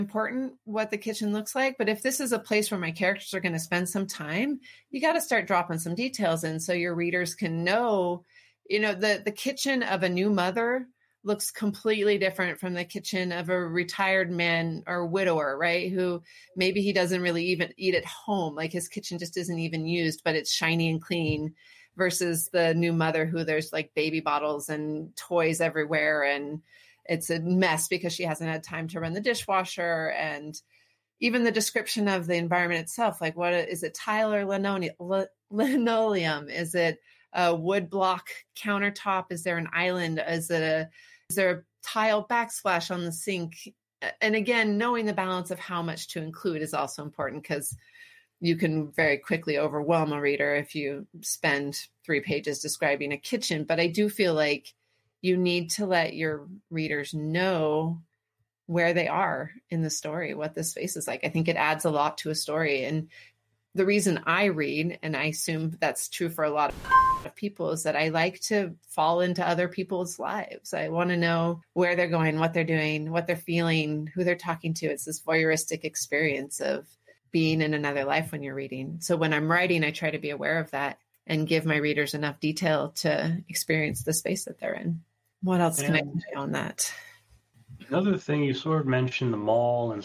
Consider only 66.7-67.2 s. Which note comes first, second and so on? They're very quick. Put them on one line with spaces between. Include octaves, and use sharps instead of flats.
F#6 G6 C6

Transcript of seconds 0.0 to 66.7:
important what the kitchen looks like, but if this is a place where my characters are going to spend some time, you got to start dropping some details in so your readers can know, you know, the the kitchen of a new mother looks completely different from the kitchen of a retired man or widower, right? Who maybe he doesn't really even eat at home, like his kitchen just isn't even used, but it's shiny and clean versus the new mother who there's like baby bottles and toys everywhere and it's a mess because she hasn't had time to run the dishwasher. And even the description of the environment itself like what is it tile or linoleum? Is it a wood block countertop? Is there an island? Is it a is there a tile backsplash on the sink? And again knowing the balance of how much to include is also important because you can very quickly overwhelm a reader if you spend three pages describing a kitchen. But i do feel like you need to let your readers know where they are in the story, what the space is like. I think it adds a lot to a story. And the reason I read, and I assume that's true for a lot